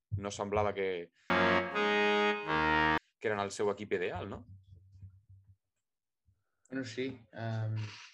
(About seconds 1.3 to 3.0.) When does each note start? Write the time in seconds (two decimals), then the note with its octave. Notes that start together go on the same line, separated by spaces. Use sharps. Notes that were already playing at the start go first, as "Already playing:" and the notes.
Already playing: F#2 F3 A#3 C#4
1.73 G#3 D#4 G#4
2.45 D#2 D#3 A#3